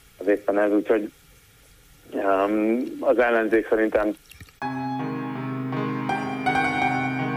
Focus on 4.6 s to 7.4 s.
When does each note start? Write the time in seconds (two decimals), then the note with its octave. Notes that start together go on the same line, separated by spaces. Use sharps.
4.62 C3 G#5
4.99 D#3 G#3
5.35 C3
5.72 D#3 G#3
6.09 C3 G5
6.45 D#3 G#3 F#5
6.55 G5
6.64 F#5
6.82 C3 G5
7.19 D#3 G#3